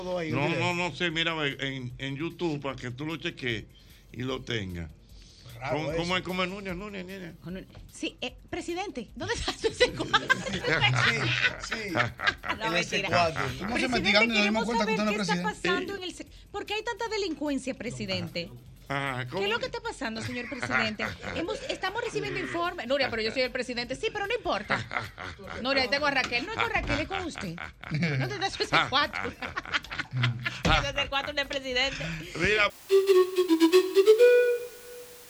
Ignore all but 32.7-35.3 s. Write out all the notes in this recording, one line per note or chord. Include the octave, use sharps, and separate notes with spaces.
G4
G4
F#4
F#4
E4
E4
F#4
G4
A4
B4